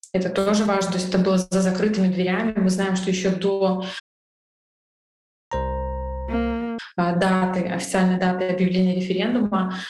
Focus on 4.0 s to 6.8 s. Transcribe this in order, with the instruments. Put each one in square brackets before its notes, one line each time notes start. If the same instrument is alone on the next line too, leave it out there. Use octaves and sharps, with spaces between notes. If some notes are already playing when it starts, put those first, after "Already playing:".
[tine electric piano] C2 C5 A#5
[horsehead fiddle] A#3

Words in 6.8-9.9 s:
а, даты, официальной даты объявления референдума